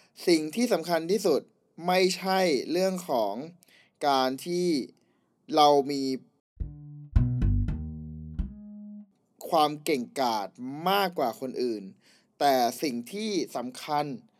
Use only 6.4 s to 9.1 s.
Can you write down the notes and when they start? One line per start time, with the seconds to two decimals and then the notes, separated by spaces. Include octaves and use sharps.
6.60 D3
7.16 B2
7.42 G1
7.68 D#2
8.39 G#3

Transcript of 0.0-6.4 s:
สิ่งที่สำคัญที่สุดไม่ใช่เรื่องของการที่เรามี